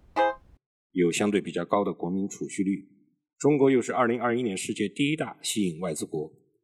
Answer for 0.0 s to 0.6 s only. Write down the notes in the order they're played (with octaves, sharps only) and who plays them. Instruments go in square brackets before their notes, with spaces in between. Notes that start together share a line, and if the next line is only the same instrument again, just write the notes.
[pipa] E4 G#4 C5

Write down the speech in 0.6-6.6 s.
有相对比较高的国民储蓄率，中国又是二零二一年世界第一大吸引外资国，